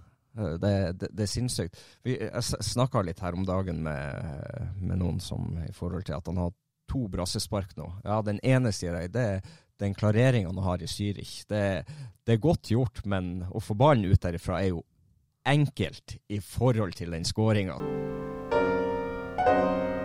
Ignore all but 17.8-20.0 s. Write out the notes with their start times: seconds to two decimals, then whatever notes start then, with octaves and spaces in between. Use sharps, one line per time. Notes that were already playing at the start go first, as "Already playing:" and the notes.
Already playing: D3 G3 C4 G4 A4 C5
18.51 F#2 F#3 C4 A#4 D5
19.38 F#5
19.46 F#2 F#3 C4 C5 D#5